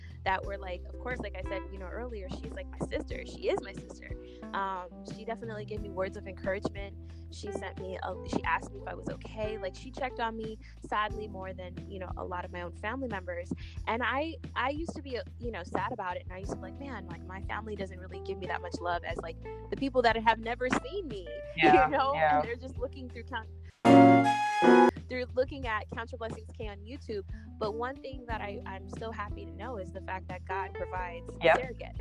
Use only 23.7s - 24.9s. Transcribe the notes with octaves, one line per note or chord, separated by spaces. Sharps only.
A#2 F#3 A#3 C#4 F5
G#5
F3 B3 F#4 A#4